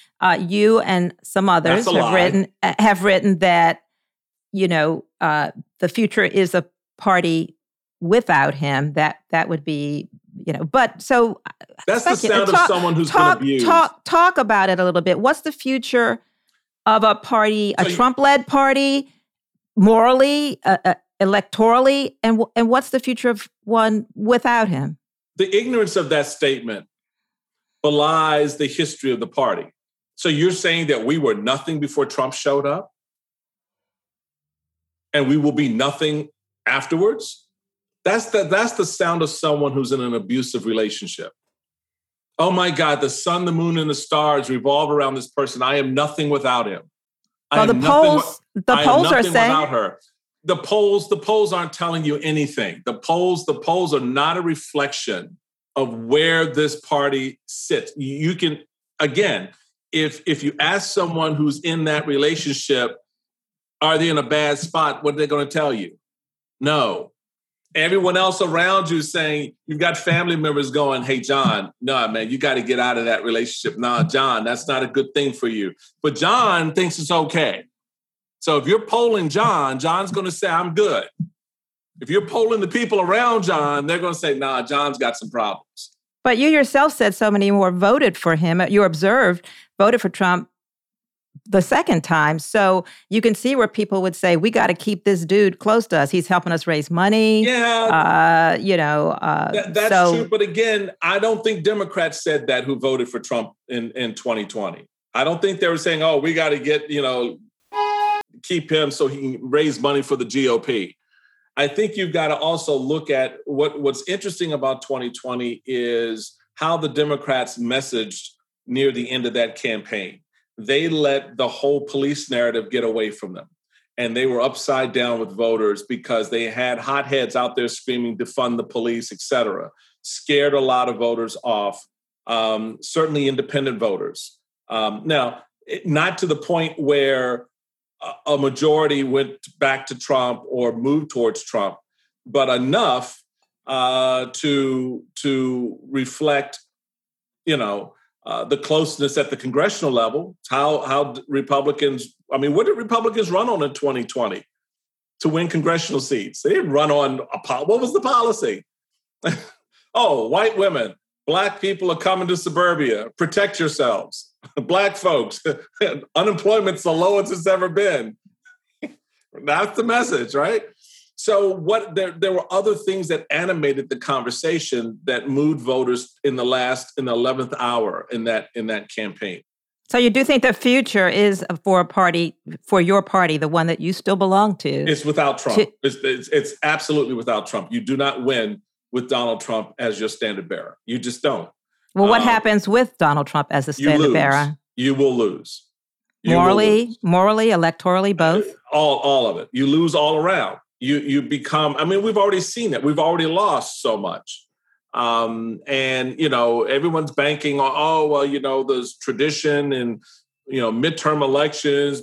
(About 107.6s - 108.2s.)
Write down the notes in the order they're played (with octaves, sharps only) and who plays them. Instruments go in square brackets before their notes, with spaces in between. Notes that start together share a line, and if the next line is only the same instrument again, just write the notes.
[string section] G#4 [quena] B5
[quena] G#5